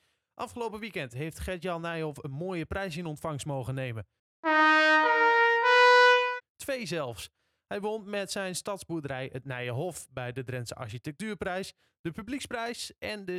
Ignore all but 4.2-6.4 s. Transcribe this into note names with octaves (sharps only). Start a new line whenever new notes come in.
D#4
A#4
B4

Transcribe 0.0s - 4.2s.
Afgelopen weekend heeft Gert-Jan Nijhoff een mooie prijs in ontvangst mogen nemen.